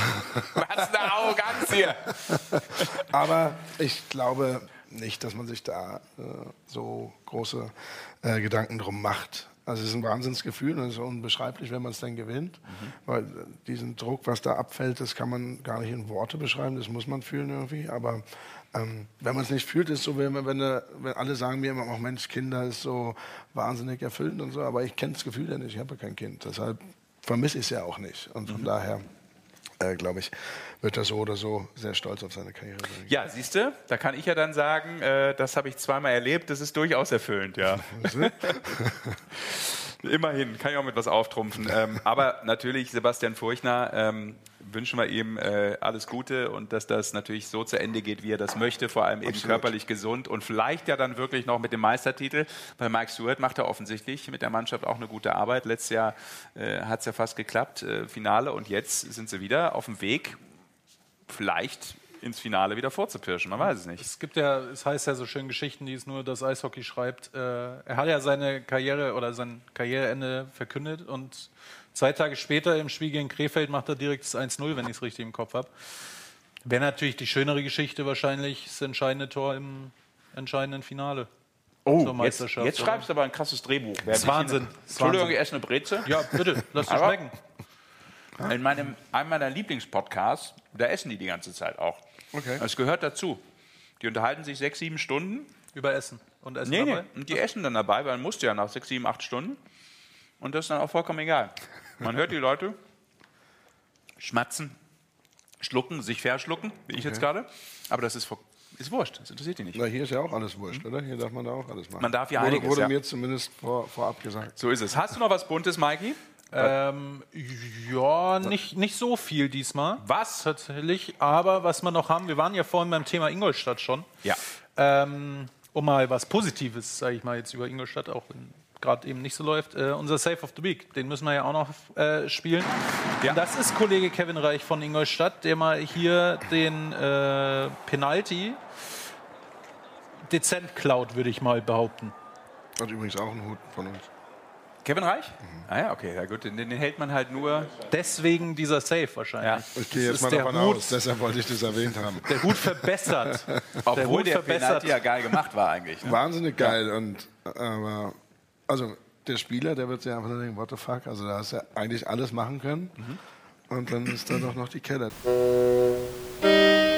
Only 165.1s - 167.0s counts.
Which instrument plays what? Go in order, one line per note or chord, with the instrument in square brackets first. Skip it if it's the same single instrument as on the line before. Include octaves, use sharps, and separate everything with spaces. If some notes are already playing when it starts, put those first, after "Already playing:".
[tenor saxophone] B2
[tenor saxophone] G3 [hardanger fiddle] D#4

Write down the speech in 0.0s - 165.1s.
Was eine Arroganz hier! Aber ich glaube nicht, dass man sich da äh, so große äh, Gedanken drum macht. Also es ist ein Wahnsinnsgefühl und es ist unbeschreiblich, wenn man es dann gewinnt. Weil äh, diesen Druck, was da abfällt, das kann man gar nicht in Worte beschreiben, das muss man fühlen irgendwie. Aber ähm, wenn man es nicht fühlt, ist es so, wenn, wenn, wenn alle sagen mir immer, oh Mensch, Kinder ist so wahnsinnig erfüllend und so, aber ich kenne das Gefühl ja nicht, ich habe ja kein Kind. Deshalb vermisse ich es ja auch nicht. Und von daher, äh, glaube ich, wird er so oder so sehr stolz auf seine Karriere sein. Ja, siehst du, da kann ich ja dann sagen, äh, das habe ich zweimal erlebt, das ist durchaus erfüllend, ja. Immerhin, kann ich auch mit was auftrumpfen. ähm, aber natürlich, Sebastian Furchner, ähm, wünschen wir ihm äh, alles Gute und dass das natürlich so zu Ende geht, wie er das möchte, vor allem eben Absolut. körperlich gesund und vielleicht ja dann wirklich noch mit dem Meistertitel. Weil Mike Stewart macht er offensichtlich mit der Mannschaft auch eine gute Arbeit. Letztes Jahr äh, hat es ja fast geklappt, äh, Finale und jetzt sind sie wieder auf dem Weg, vielleicht ins Finale wieder vorzupirschen. Man weiß es nicht. Es gibt ja, es heißt ja so schön Geschichten, die es nur das Eishockey schreibt. Äh, er hat ja seine Karriere oder sein Karriereende verkündet und zwei Tage später im Spiel gegen Krefeld macht er direkt das 1-0, wenn ich es richtig im Kopf habe. Wäre natürlich die schönere Geschichte wahrscheinlich das entscheidende Tor im entscheidenden Finale. zur Oh, jetzt, Meisterschaft, jetzt schreibst du aber ein krasses Drehbuch. Das ist Wahnsinn. Entschuldigung, ich esse eine Breze. Ja, bitte, lass Aber- schmecken. In meinem, einem meiner Lieblingspodcasts, da essen die die ganze Zeit auch. Okay. Das gehört dazu. Die unterhalten sich sechs, sieben Stunden. Über Essen. Und Essen Nee, nee. dabei? Und die essen dann dabei, weil man musste ja nach sechs, sieben, acht Stunden. Und das ist dann auch vollkommen egal. Man hört die Leute schmatzen, schlucken, sich verschlucken, wie ich jetzt gerade. Aber das ist, ist wurscht. Das interessiert die nicht. Na, hier ist ja auch alles wurscht, oder? Hier darf man da auch alles machen. Man darf ja wurde, einiges, Wurde ja. mir zumindest vor, vorab gesagt. So ist es. Hast du noch was Buntes, Mikey? Ähm, ja, nicht, nicht so viel diesmal. Was? Tatsächlich. Aber was wir noch haben, wir waren ja vorhin beim Thema Ingolstadt schon. Ja. Ähm, um mal was Positives, sage ich mal jetzt über Ingolstadt, auch wenn gerade eben nicht so läuft. Äh, unser Save of the Week, den müssen wir ja auch noch äh, spielen. Ja. Das ist Kollege Kevin Reich von Ingolstadt, der mal hier den äh, Penalty dezent klaut, würde ich mal behaupten. Hat übrigens auch einen Hut von uns. Kevin Reich? Ah ja, okay, ja gut. Den, den hält man halt nur. Deswegen dieser Save wahrscheinlich. Ja. Ich gehe Das jetzt mal ist der davon Hut. aus, deshalb wollte ich das erwähnt haben. Der Hut verbessert. Obwohl Hut der, verbessert. Penalty ja geil gemacht war eigentlich. Ne? Wahnsinnig geil. Und, aber, also, der Spieler, der wird sich einfach denken, what the fuck? Also, da hast du ja eigentlich alles machen können. Mhm. Und dann ist da doch noch die Keller.